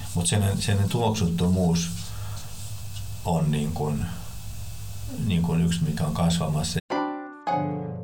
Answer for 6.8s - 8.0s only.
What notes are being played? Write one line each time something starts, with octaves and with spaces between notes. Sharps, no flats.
C4 D4 F#4 D5 B5
G2 B2 D3 F3 G#4 C5 C#5 F#5